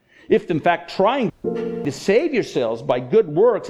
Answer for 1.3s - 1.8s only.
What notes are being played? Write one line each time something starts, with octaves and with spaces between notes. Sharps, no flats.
F3 A#3 F4 A4